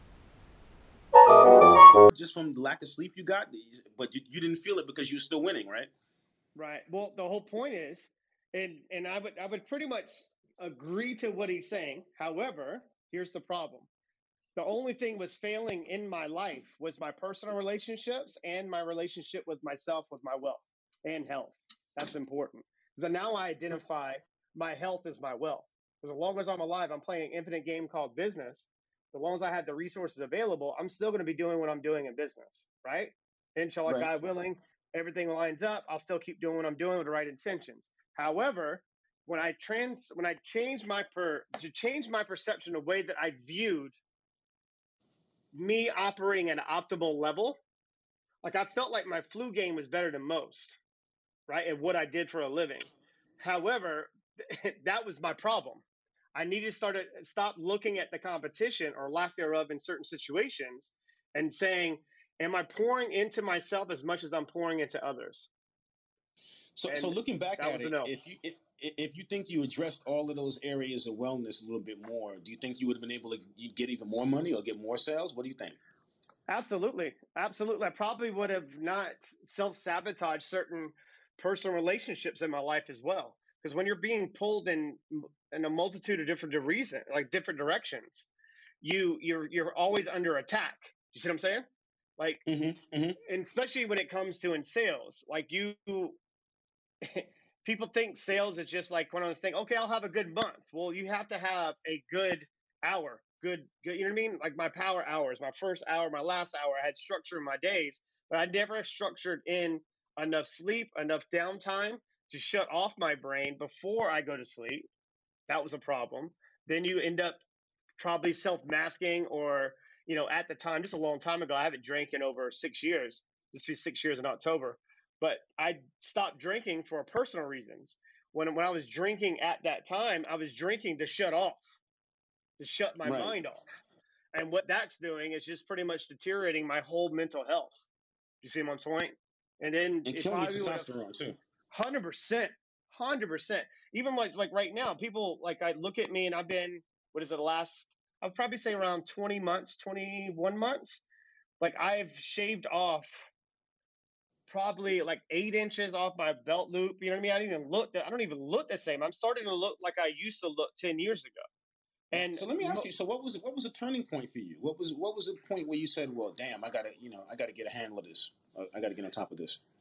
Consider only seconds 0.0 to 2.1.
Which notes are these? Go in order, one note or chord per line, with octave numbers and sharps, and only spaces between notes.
B4 C#5 A5 A#5
B2 G#3 A#4 E5 D6 D#6
G3 G#3 B3 D#4 F#4
F2 D6
A#5 C#6
G#2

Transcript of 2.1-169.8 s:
just from the lack of sleep you got? But you, you didn't feel it because you were still winning, right?" Right. Well, the whole point is, and and I would I would pretty much agree to what he's saying. However, here's the problem. The only thing was failing in my life was my personal relationships and my relationship with myself, with my wealth and health. That's important. Because now I identify my health as my wealth. Because as long as I'm alive, I'm playing an infinite game called business. As long as I have the resources available, I'm still going to be doing what I'm doing in business, right? Inshallah, Right. God willing, everything lines up. I'll still keep doing what I'm doing with the right intentions. However, when I trans, when I change my per, to change my perception, the way that I viewed me operating at an optimal level, like I felt like my flu game was better than most, right? And what I did for a living. However, that was my problem. I needed to start to stop looking at the competition or lack thereof in certain situations and saying, Am I pouring into myself as much as I'm pouring into others? So, so looking back at it, no. if you if, if you think you addressed all of those areas of wellness a little bit more, do you think you would have been able to you get even more money or get more sales? What do you think? Absolutely. Absolutely. I probably would have not self sabotaged certain personal relationships in my life as well. Because when you're being pulled in in a multitude of different reason, like different directions, you you're you're always under attack. You see what I'm saying? Like, Mm-hmm. Mm-hmm. and especially when it comes to in sales, like you, people think sales is just like one of those things. Okay, I'll have a good month. Well, you have to have a good hour, good, good. You know what I mean? Like my power hours, my first hour, my last hour. I had structure in my days, but I never structured in enough sleep, enough downtime to shut off my brain before I go to sleep. That was a problem. Then you end up probably self masking or you know at the time just a long time ago i haven't drank in over six years this be six years in october but i stopped drinking for personal reasons when, when i was drinking at that time i was drinking to shut off to shut my Right. mind off and what that's doing is just pretty much deteriorating my whole mental health you see my point and then And if killing your testosterone too. Hundred percent, hundred percent. Even like like right now, people like I look at me and I've been what is it? The last I'd probably say around twenty months, twenty one months. Like I've shaved off probably like eight inches off my belt loop. You know what I mean? I don't even look. I don't even look the same. I'm starting to look like I used to look ten years ago. And So let me ask you. So what was what was a turning point for you? What was what was the point where you said, "Well, damn, I gotta you know I gotta get a handle of this. Uh, I gotta get on top of this."